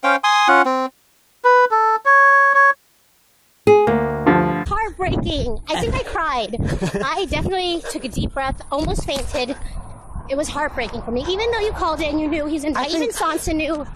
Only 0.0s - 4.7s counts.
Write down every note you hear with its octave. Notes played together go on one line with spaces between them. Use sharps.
C#4 C5 F5 G5
G#5 C6 D#6
C#4 F4 F#5
C4
B4
A4
C#5
C#5
G#4
D2 A#3
G2 D3 F3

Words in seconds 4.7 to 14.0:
heartbreaking. I think I cried. I definitely took a deep breath, almost fainted. It was heartbreaking for me, even though you called it and you knew he's in. I Even Sansa knew.